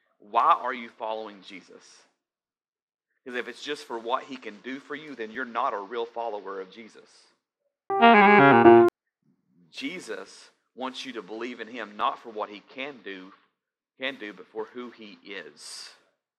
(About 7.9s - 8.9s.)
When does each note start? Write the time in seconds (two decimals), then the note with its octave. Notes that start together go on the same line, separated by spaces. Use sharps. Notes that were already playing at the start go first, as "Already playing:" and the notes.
Already playing: G4
8.01 A#3
8.14 G#3
8.22 G3
8.27 G#3
8.39 C#3
8.52 A#2
8.64 A#2 F4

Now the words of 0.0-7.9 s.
Why are you following Jesus? Because if it's just for what he can do for you, then you're not a real follower of Jesus.